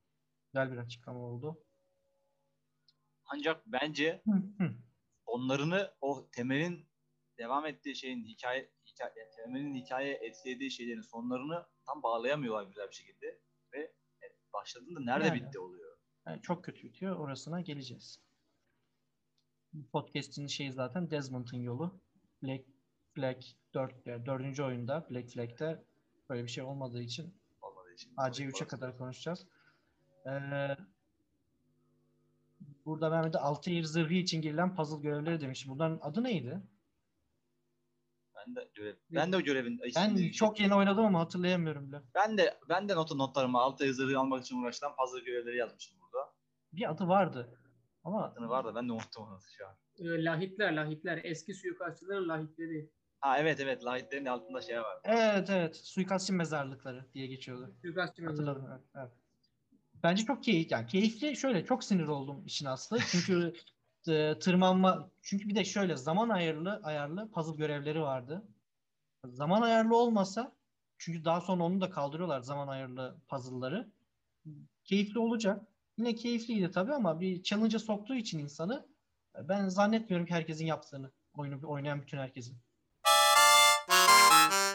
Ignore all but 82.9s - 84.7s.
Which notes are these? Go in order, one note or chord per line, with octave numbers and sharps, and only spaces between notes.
D5 E5 G#5
D5 F5 A5
F#3 F4 C#5
G3 A#3 C6
D#3 G#5 E6
G3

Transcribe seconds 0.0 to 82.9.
Güzel bir açıklama oldu. Ancak bence Hı, hı. onlarını o temelin devam ettiği şeyin hikaye, hikaye temelin hikaye etkilediği şeylerin sonlarını tam bağlayamıyorlar güzel bir şekilde başladığında nerede Yani. bitti oluyor. Yani çok kötü bitiyor. Orasına geleceğiz. Bu podcast'in şeyi zaten Desmond'ın yolu. Black Flag 4, dördüncü oyunda Black Flag'de böyle bir şey olmadığı için Olmadığı için. AC3'e kadar konuşacağız. Ee, burada ben bir de Altair zırhı için girilen puzzle görevleri demişim. Bunların adı neydi? Ben de görev, ben de o görevin Ben çok yeni oynadım ama hatırlayamıyorum bile. ben de ben de not notlarımı altı yazarı almak için uğraşılan puzzle görevleri yazmışım burada. Bir adı vardı. Ama Adını var da ben de unuttum onu şu an. E, lahitler, lahitler. Eski suikastçıların lahitleri. Ha evet evet lahitlerin altında şey var. evet evet suikastçı mezarlıkları diye geçiyordu. Suikastçı mezarı. Hatırladım. Evet, evet. Bence çok keyif yani keyifli şöyle çok sinir oldum işin aslı. Çünkü e, tırmanma çünkü bir de şöyle zaman ayarlı ayarlı puzzle görevleri vardı. Zaman ayarlı olmasa çünkü daha sonra onu da kaldırıyorlar zaman ayarlı puzzle'ları. Keyifli olacak. Yine keyifliydi tabii ama bir challenge'a soktuğu için insanı e, ben zannetmiyorum ki herkesin yaptığını. Oyunu oynayan bütün herkesin.